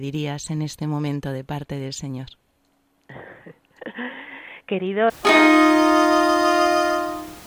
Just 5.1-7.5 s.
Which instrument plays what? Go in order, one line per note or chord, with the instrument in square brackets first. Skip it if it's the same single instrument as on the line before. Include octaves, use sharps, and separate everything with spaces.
[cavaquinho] D#4 F#4 G#4 [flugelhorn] F4 [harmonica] D#5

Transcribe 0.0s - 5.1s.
dirías en este momento de parte del Señor? Querido